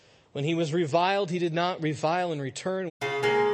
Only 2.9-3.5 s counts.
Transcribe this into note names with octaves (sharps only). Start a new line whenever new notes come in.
C#3 F4
G#3 A#3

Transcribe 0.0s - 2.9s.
When he was reviled, he did not revile in return.